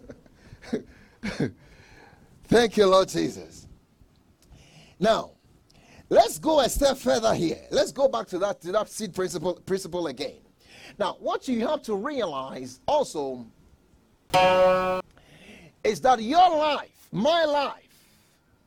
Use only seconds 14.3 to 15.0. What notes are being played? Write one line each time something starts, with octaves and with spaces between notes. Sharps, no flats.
F#3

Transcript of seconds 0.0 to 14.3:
Thank you, Lord Jesus. Now, let's go a step further here. Let's go back to that, to that seed principle, principle again. Now, what you have to realize also